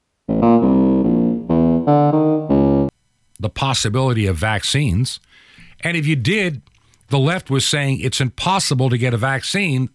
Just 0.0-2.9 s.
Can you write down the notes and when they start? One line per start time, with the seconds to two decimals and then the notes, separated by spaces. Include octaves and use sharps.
0.28 A1
0.42 A#2
0.62 C2
1.04 A#1
1.49 E2
1.87 D3
2.12 D#3
2.50 C#2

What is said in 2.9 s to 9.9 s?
the possibility of vaccines. And if you did, the left was saying it's impossible to get a vaccine